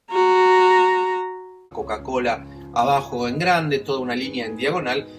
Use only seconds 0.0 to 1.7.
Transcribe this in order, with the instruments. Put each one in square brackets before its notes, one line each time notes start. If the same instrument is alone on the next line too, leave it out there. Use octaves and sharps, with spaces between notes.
[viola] F#4 A#5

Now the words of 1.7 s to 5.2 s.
Coca-Cola abajo en grande, toda una línea en diagonal,